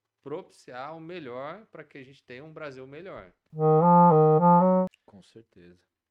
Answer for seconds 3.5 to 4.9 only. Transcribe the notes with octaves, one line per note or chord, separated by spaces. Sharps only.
D#3
F3
D#3
F3
F#3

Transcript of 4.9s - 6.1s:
Com certeza.